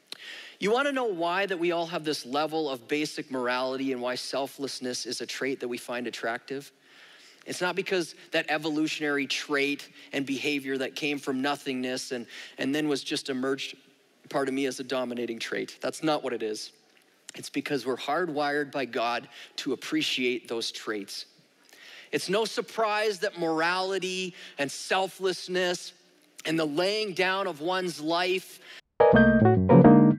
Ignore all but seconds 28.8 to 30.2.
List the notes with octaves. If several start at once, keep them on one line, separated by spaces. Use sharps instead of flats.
A#4 B4 D5 D#5 G#5
C2 A3 A#3 D#5 G6
A2 F#4
F#2
C#3 F3 F#3 A#3 A#4 B4
D3 G#3 A#3 D4 D#4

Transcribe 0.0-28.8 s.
You want to know why that we all have this level of basic morality and why selflessness is a trait that we find attractive? It's not because that evolutionary trait and behavior that came from nothingness and, and then was just emerged part of me as a dominating trait. That's not what it is. It's because we're hardwired by God to appreciate those traits. It's no surprise that morality and selflessness and the laying down of one's life